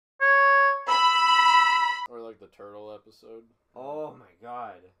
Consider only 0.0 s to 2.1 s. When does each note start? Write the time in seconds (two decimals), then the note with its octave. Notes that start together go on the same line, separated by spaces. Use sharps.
0.21 C#5
0.88 B5 E6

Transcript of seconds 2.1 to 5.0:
or like the turtle episode. Oh my god.